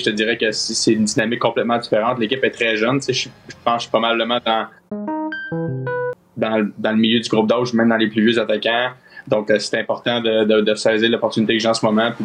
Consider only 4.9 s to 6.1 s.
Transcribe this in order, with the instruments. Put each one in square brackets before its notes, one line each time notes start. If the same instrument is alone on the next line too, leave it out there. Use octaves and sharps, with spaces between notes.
[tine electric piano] G#3
D#4
G6
E3
C3
B4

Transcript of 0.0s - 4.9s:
Je te dirais que c'est une dynamique complètement différente. L'équipe est très jeune. Je, je pense que je suis probablement dans,